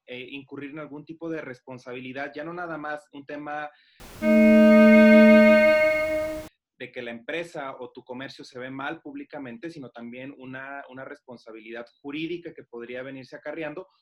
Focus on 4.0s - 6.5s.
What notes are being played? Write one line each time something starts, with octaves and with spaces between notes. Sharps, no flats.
A3 D#4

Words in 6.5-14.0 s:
de que la empresa o tu comercio se ve mal públicamente, sino también una, responsabilidad jurídica que podría venirse acarreando